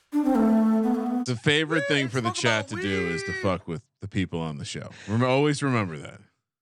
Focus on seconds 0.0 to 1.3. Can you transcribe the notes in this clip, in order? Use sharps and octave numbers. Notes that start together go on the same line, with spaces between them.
D4
C4
A3
B3
A3
B3